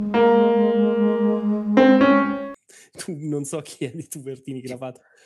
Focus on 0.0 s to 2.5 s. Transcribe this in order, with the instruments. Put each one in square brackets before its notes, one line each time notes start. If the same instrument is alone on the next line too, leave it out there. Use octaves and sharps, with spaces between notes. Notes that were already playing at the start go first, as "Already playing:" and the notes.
Already playing: [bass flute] G#3
[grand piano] A#3
C4
C#4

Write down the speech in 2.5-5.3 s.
tu, non so chi è di Tubertini che l'ha fatta,